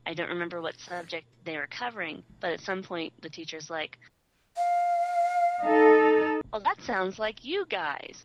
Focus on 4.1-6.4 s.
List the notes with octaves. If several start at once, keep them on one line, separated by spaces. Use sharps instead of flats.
F5
D#4 A4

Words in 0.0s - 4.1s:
I don't remember what subject they were covering, but at some point the teacher's like,